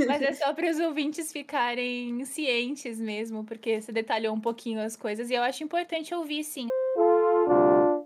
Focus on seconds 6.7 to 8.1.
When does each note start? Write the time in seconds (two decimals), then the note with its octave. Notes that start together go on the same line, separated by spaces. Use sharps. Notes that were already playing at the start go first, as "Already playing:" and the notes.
Already playing: C5
6.97 F4 A4
7.46 D2 C3 G3 D4 F4